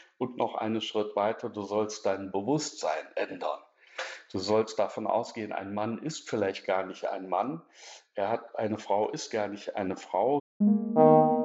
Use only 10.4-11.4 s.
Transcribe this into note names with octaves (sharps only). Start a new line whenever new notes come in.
G#3
A#3
D#3 B3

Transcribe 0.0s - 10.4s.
und noch einen Schritt weiter, du sollst dein Bewusstsein ändern. Du sollst davon ausgehen, ein Mann ist vielleicht gar nicht ein Mann. Er hat, eine Frau ist gar nicht eine Frau.